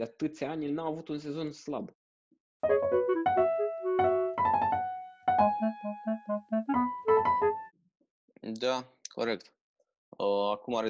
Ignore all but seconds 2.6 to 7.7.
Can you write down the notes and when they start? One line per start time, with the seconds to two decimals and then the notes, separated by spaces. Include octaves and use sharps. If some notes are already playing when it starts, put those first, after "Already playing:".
2.63 D#5
2.69 G#4 C#5
2.82 C#5
2.92 F#4 B4
3.08 F#4
3.15 E4
3.26 F#5
3.36 F#4 E5
3.59 G#4
3.82 F#4
3.99 F#5
4.04 E5
4.38 B5
4.45 A5
4.54 G#5
4.62 A5
4.72 F#5
5.28 F#5
5.39 G#3 G#5
5.61 A3
5.84 G#3
6.06 A3
6.29 G#3
6.52 A3
6.68 C#4
6.74 B3 B5
7.07 A4 B5
7.17 A5
7.25 B5
7.42 G#4 A5